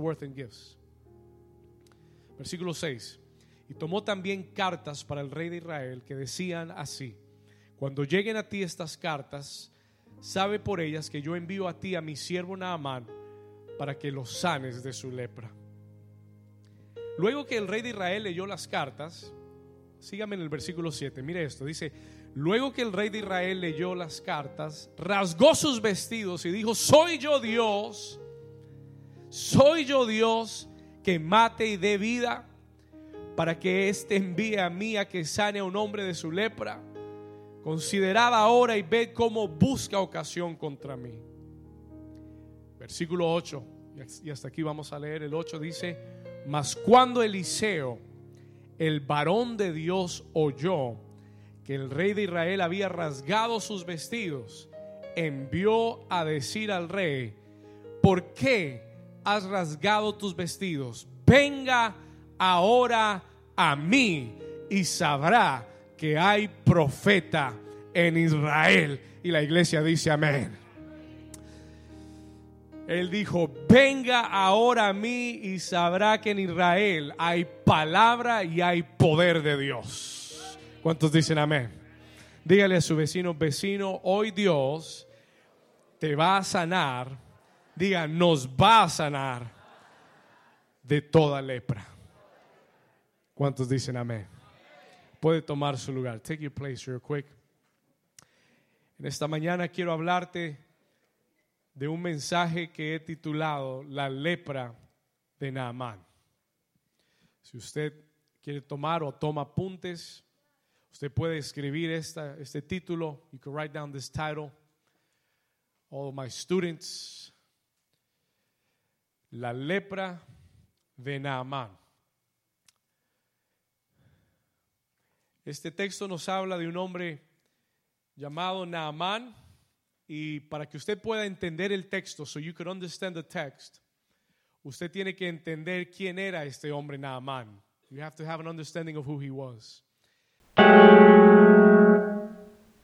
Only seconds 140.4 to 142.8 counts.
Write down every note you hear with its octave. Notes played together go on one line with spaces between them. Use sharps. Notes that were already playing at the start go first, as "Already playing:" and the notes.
F#3 G#3 A3 G4 F#5